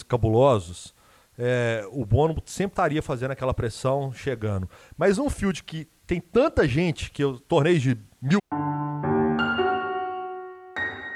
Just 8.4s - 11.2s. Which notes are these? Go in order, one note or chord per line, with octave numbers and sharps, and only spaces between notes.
D3
D#2
F6
F#4
A#6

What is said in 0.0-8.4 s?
cabulosos, é, o Bono sempre estaria fazendo aquela pressão, chegando. Mas um field que tem tanta gente, que eu torneios de mil